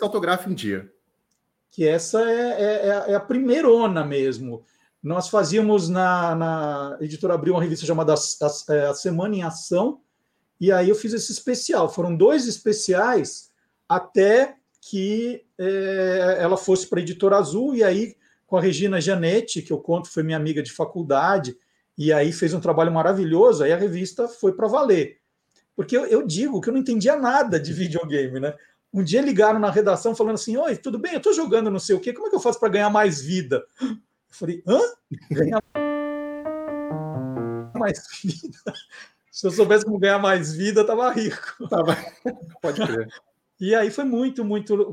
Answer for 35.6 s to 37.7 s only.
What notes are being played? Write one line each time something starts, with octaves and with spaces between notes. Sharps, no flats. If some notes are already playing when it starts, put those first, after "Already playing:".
D4
D#4
D4
D#3
C3
A#2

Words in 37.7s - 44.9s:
mais vida? Se eu soubesse como ganhar mais vida, eu tava rico. Tava. Pode crer. E aí foi muito, muito,